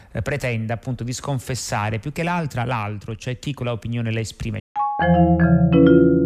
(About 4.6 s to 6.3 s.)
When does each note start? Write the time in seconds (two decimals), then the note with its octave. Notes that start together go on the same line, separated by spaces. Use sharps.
4.76 G#5 C#6
4.99 E2 E3 F3 C5
5.14 E4 F5
5.40 C#3 E3 F3
5.73 C#4 E4 B4
5.87 F4